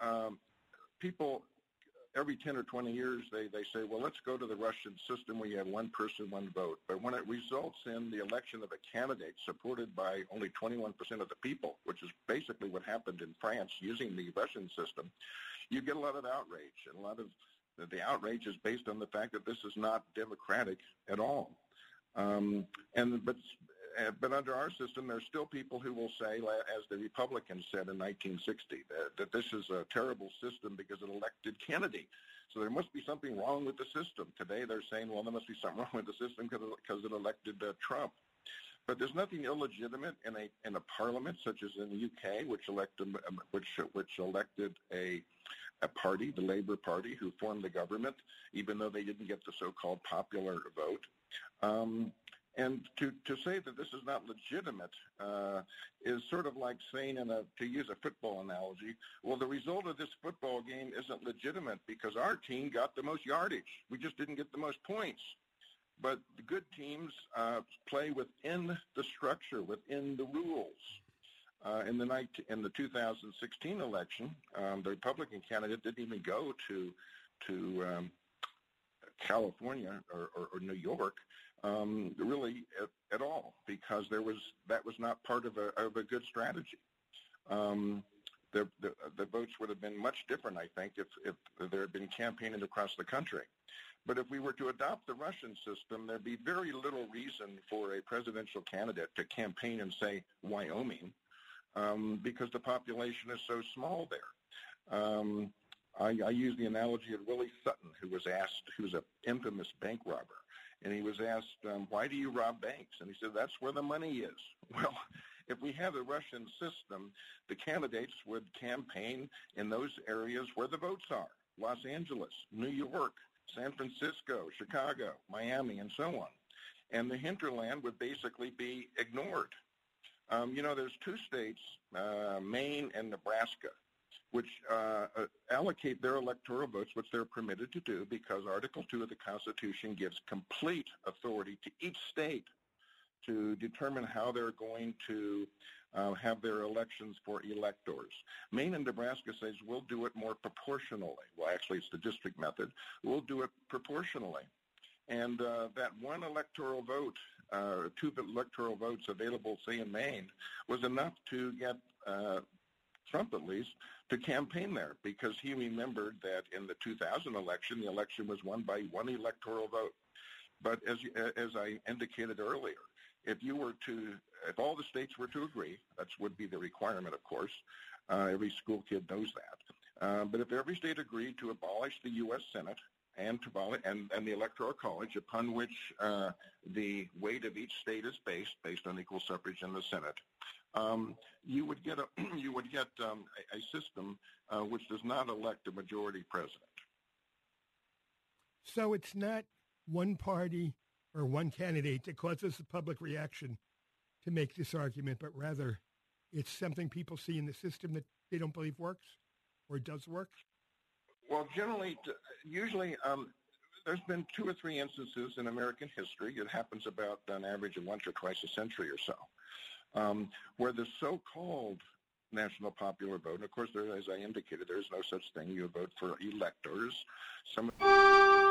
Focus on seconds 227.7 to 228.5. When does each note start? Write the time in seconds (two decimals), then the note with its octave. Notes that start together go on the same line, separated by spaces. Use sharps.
227.82 G4 D6